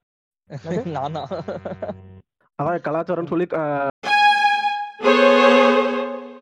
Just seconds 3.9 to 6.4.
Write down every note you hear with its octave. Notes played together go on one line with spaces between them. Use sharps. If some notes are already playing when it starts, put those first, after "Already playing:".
G#5
B3 G#4 A4 C5 C#5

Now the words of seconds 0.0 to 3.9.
அதான் கலாச்சாரம்னு சொல்லி